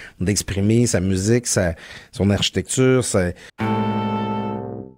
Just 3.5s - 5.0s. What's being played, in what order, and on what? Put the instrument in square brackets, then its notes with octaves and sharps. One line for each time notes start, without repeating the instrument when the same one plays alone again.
[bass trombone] C2 [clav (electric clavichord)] A2 [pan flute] G#3 [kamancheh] A4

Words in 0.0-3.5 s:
d'exprimer sa musique, sa, son architecture, sa,